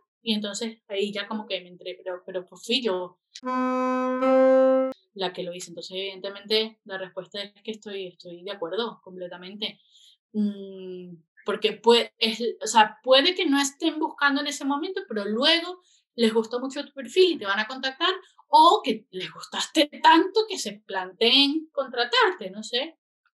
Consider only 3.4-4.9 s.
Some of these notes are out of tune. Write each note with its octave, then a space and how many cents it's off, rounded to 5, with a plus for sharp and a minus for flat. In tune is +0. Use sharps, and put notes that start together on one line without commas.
C4 -45
C4 +5